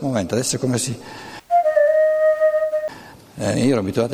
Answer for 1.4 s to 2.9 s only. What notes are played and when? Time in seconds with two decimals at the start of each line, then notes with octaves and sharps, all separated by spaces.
1.51 F5
1.64 D#5
1.76 D5
1.88 D#5
2.72 D#5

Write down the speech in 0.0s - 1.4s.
momento, adesso come si...